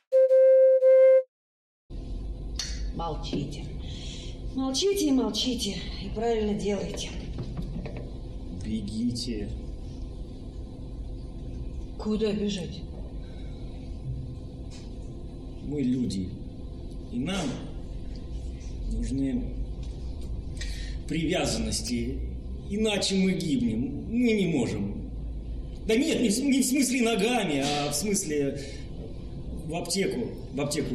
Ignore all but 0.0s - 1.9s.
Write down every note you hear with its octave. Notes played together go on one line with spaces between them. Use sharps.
C5
C5
C5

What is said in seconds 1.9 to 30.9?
Молчите. Молчите и молчите. И правильно делаете. Бегите. Куда бежать? Мы люди. И нам нужны привязанности. Иначе мы гибнем. Мы не можем. Да нет, не в, смысле ногами, а в смысле в аптеку. В аптеку